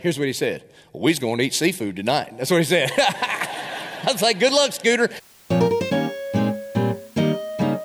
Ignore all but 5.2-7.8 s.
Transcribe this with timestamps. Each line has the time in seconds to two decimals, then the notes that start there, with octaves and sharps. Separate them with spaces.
5.50 A#2 F3 C4 C#5
5.61 A#4
5.71 A#4
5.81 C5
5.91 D#3 G3 A#3 C#4 C#5
6.33 A#2 G#3 C4 D#4
6.75 A#2 G3 C4
7.16 D#3 G3 A#3 D#5
7.59 C#3 G3 A#3 D#4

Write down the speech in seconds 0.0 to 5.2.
Here's what he said Well, we's going to eat seafood tonight. That's what he said. I was like, Good luck, Scooter.